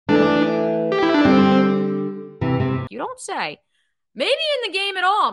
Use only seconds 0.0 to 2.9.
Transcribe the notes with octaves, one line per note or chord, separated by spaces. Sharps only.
E3 A3 D4
G4
E4
D4
D3 G3 C4
C3 E3
C3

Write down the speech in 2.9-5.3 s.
You don't say. Maybe in the game at all.